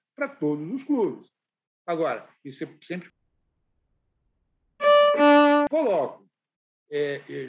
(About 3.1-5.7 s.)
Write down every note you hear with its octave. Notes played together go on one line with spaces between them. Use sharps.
D5
D4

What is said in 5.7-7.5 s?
coloco, é, é,